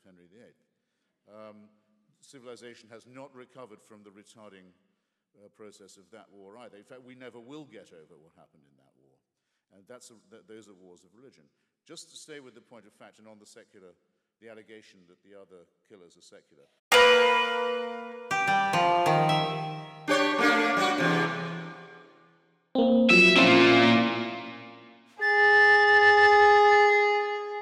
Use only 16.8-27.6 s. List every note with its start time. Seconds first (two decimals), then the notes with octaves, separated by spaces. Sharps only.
16.92 A#3 B4
18.31 G4
18.47 G3
18.73 F3
19.06 D#3
19.29 E5
20.08 D4 G4 C#5
20.38 A3 A#3 D4
20.77 G3 F#4
20.98 E2 C3
22.75 A#3 C4
23.10 F3 F#3 E5
23.36 A#3 C4 C#4 E4 F4
25.21 G#4 A6